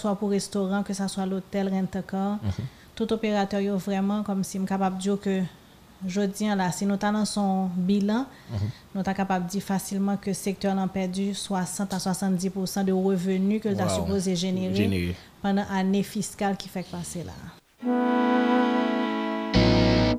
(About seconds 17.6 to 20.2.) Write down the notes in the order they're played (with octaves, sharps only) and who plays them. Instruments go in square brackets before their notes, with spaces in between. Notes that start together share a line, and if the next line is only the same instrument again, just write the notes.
[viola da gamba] A3 C#4 E4 [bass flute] B3
[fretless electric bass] A1 F#3 [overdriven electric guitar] B3 D#4 [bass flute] F4